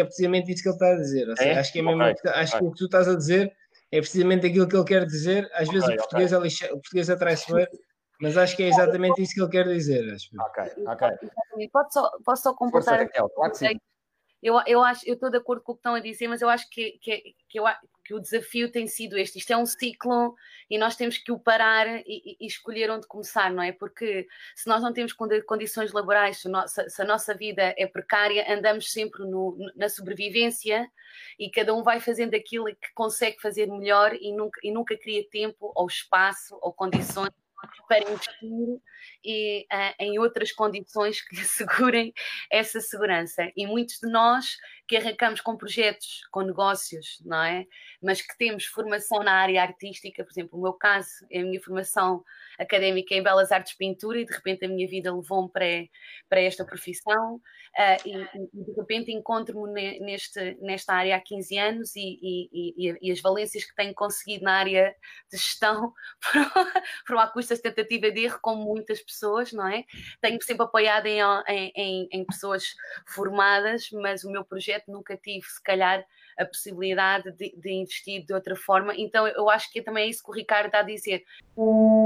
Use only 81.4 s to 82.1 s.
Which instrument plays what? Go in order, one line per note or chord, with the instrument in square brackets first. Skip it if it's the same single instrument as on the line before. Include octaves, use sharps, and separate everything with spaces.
[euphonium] A3